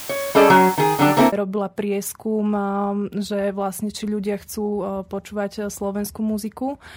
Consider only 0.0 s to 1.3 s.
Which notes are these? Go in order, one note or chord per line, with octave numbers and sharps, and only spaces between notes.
C#5
G3 C#4 G#4 A4 D5 D#5
F#3 C#4
D#3 G#4
D3 F#3 G3 D4
A#3 C4 E4 A4 A#4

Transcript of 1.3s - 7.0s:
robila prieskum, um, že vlastne či ľudia chcú počúvať slovenskú muziku.